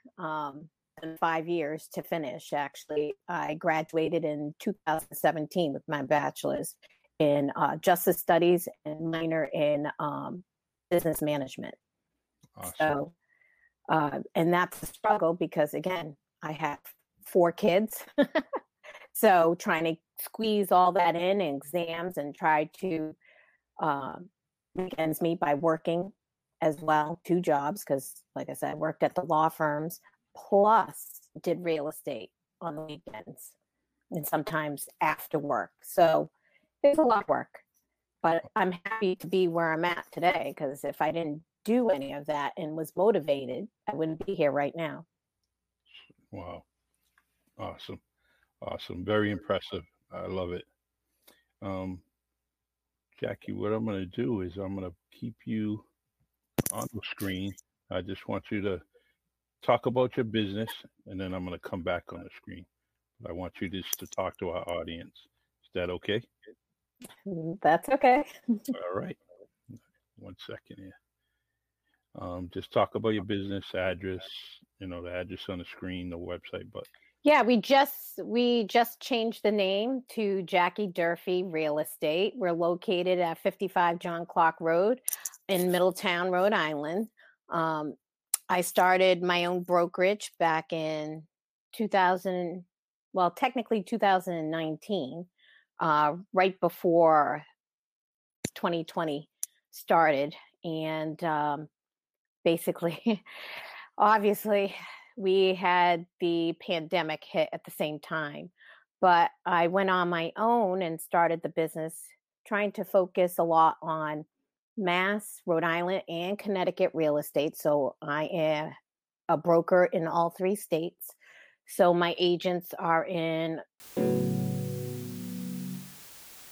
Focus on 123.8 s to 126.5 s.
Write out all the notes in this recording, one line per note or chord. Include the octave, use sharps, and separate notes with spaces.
A2 C#3 F#3 B3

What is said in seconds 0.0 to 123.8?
Um, five years to finish. Actually, I graduated in 2017 with my bachelor's in uh, justice studies and minor in um, business management. Awesome. So, uh, and that's a struggle because again, I have four kids. so trying to squeeze all that in exams and try to uh, make ends meet by working as well, two jobs, because like I said, I worked at the law firms, plus did real estate on the weekends and sometimes after work. So it's a lot of work, but I'm happy to be where I'm at today because if I didn't do any of that and was motivated, I wouldn't be here right now. Wow. Awesome. Awesome. Very impressive. I love it. Um, Jackie, what I'm going to do is I'm going to keep you on the screen. I just want you to talk about your business, and then I'm going to come back on the screen. But I want you just to talk to our audience. Is that okay? That's okay. All right. One second here. Um, just talk about your business address, you know, the address on the screen, the website, but yeah, we just we just changed the name to Jackie Durfee Real Estate. We're located at 55 John Clark Road in Middletown, Rhode Island. Um, I started my own brokerage back in 2000, well, technically 2019, uh, right before 2020 started. And um, basically, obviously, we had the pandemic hit at the same time. But I went on my own and started the business trying to focus a lot on Mass, Rhode Island, and Connecticut real estate. So I am a broker in all three states. So my agents are in